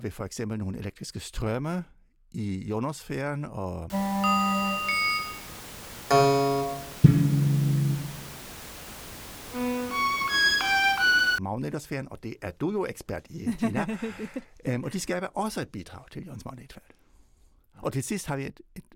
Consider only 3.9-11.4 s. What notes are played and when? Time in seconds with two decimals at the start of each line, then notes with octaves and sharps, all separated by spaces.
3.93 G3
4.24 D#6
4.89 C#7
6.11 C#3
7.04 C#3 E3 G#3 C#4
9.53 B3
9.93 C#6
10.31 G#6
10.64 G5
11.00 F#6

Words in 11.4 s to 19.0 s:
magnetosfæren, og det er du jo ekspert i, Tina. øhm, og de skaber også et bidrag til jordens magnetfelt. Og til sidst har vi et, et,